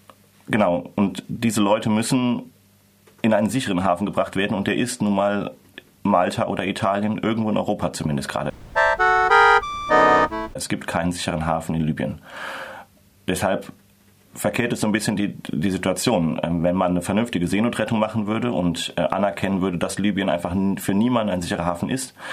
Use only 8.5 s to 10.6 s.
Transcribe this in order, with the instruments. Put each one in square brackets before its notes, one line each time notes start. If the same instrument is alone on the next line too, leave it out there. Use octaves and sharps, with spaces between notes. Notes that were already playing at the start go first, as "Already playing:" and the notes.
[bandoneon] C5 D5 E5 A5 A#5
F#4 A4 F#5
G#4 A#4 G5 B5
D6
F#2 D3 B3 D#4 D5 D#5
A3 E4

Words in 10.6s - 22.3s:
Es gibt keinen sicheren Hafen in Libyen. Deshalb verkehrt es so ein bisschen die, die Situation. Ähm, wenn man eine vernünftige Seenotrettung machen würde und äh, anerkennen würde, dass Libyen einfach für niemanden ein sicherer Hafen ist,